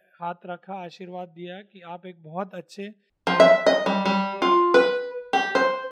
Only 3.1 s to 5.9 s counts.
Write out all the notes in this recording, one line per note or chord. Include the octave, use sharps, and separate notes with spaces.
F3
E5
D#5
G3
G3
F4
B4
G4
C5